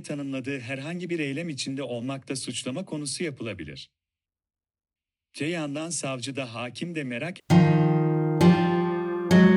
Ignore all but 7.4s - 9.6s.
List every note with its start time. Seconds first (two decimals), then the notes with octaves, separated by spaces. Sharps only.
7.50 D#3 F3
8.41 F3 G3
9.31 F#3 G#3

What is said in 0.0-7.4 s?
tanımladığı herhangi bir eylem içinde olmak da suçlama konusu yapılabilir. Te yandan savcı da hakim de merak